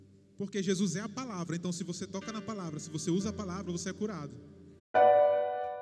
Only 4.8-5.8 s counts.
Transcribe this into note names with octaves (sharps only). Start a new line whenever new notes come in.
B4 D5 F#5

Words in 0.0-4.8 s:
Porque Jesus é a palavra. Então, se você toca na palavra, se você usa a palavra, você é curado.